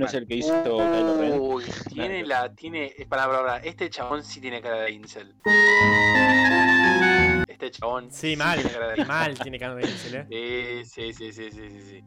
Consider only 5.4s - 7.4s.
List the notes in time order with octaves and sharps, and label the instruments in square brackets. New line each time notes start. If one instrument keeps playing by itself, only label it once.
[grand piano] G#3 [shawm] A#5
[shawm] B5
[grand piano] G#2
[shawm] A#5
[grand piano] C4 [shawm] A5
[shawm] A5
A#5
G#5
[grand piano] F4 [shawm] A5
[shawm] A5
[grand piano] F#3 [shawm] G#5
[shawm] F#5
[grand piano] E2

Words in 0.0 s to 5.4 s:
no es el que hizo. Uy, tiene la, tiene, es para para, este chabón sí tiene cara de incel.